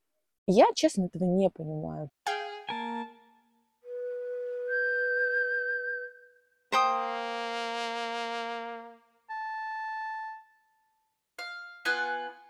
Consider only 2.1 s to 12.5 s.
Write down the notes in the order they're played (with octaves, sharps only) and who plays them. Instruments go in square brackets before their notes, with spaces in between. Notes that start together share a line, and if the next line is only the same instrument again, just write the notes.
[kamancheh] G#4 [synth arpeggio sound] F5 G5 G#6
[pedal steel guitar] A#3 A#4 G#5 [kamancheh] A5
[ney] B4
[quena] G6
[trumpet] A#3 [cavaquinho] C5 G5 D#6
[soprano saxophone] A5
[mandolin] F5
B3 F4 F#5 G#5